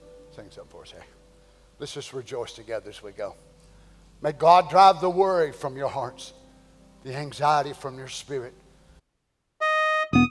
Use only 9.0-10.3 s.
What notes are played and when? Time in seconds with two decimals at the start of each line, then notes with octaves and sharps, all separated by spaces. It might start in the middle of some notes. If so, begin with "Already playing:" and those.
9.61 D#5
10.13 E1 B3 D#6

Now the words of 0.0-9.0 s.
Sing something for us here. Let's just rejoice together as we go. May God drive the worry from your hearts, the anxiety from your spirit.